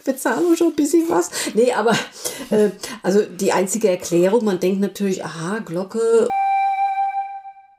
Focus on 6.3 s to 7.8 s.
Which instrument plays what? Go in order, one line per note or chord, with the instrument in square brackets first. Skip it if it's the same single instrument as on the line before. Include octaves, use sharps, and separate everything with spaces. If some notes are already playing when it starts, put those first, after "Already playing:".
Already playing: [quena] G5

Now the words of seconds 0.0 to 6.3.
wir zahlen schon ein bisschen was. Nee, aber äh, also die einzige Erklärung, man denkt natürlich, aha, Glocke,